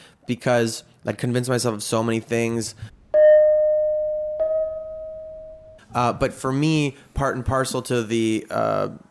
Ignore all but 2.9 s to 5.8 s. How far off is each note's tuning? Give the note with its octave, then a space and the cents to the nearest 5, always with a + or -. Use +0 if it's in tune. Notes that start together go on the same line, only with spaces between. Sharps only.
D#5 -30
D#5 +25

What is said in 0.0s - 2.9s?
because i convinced myself of so many things